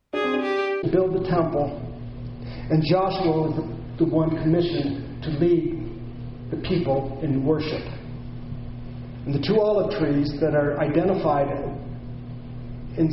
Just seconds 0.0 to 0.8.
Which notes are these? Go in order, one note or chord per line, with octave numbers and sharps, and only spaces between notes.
D4 G#4
C4
D4
G4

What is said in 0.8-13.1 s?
to build the temple, and Joshua was the, one commissioned to lead the people in worship. And the two olive trees that are identified in